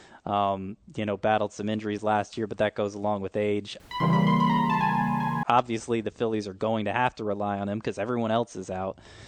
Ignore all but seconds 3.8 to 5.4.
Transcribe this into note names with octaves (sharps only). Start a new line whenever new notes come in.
B5
C#3 E3 G3 A#3 C6
B5
C6
B5
A#5
A5
G#5
G#5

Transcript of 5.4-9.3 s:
Obviously, the Phillies are going to have to rely on him because everyone else is out.